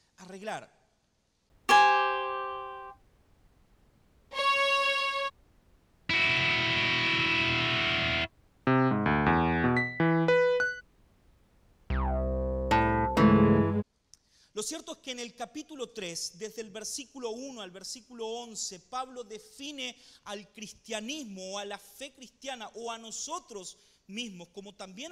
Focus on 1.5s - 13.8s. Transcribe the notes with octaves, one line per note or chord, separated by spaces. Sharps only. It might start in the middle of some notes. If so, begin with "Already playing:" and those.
G4 C5 G#5
C#5
E4 F#4
C3
G#2
D2
E2
B2
B6
E3
B4
F#6
C2
A2
C#2 G2 E3 G#3 A3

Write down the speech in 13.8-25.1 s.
Lo cierto es que en el capítulo 3, desde el versículo 1 al versículo 11, Pablo define al cristianismo o a la fe cristiana o a nosotros mismos, como también